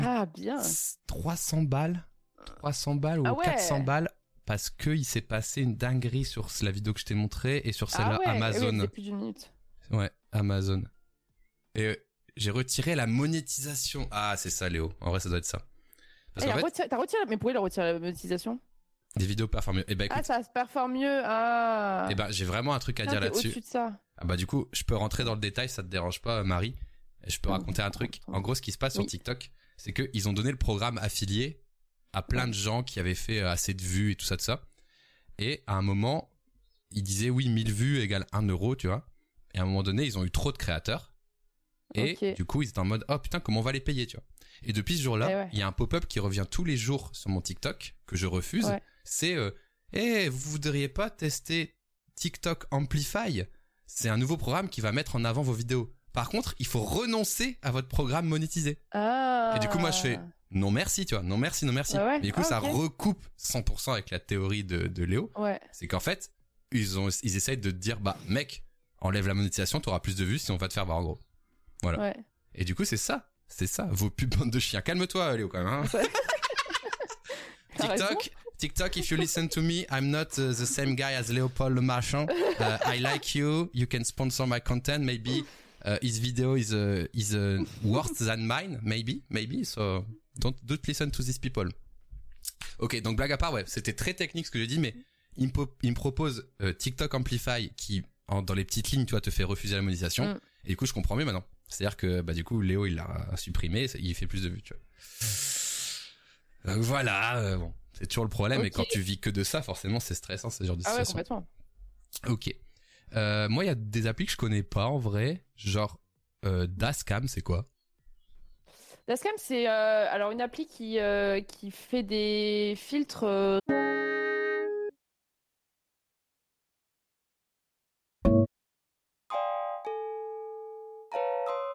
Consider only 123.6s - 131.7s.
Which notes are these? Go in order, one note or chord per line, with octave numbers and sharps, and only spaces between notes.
C#4 D#4 G#4
G#2 C3 A#3 E4 C#5
D5 F5 G5 G#5 C6 D#6
A4 G#5
B4 C#5 F5 A5 A#5
C#5 C6 D#6 E6